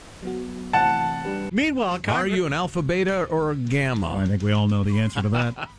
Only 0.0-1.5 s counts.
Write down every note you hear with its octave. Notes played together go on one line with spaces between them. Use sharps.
F#3 B3 F#4
C3 E3 A3 C4 F#5 A5
G3 D4 G4 B4